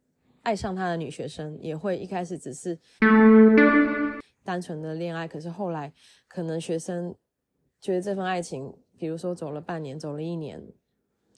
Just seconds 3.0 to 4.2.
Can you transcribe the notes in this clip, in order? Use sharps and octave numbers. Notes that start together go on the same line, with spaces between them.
A3
D4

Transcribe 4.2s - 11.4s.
单纯的恋爱，可是后来可能学生觉得这份爱情，比如说走了半年，走了一年，